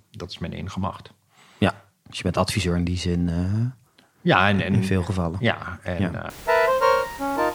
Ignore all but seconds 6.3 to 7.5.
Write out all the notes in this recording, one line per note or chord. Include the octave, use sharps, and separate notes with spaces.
A#4 B4 E5 A5 A#5
C5
A#4 C5 C#5 A#5 F6
A#5
C#4
D#4 F4 A#4 A5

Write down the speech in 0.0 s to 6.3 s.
Dat is mijn enige macht. ja, dus je bent adviseur in die zin eh, Ja, en, en in veel gevallen. Ja, en, Ja.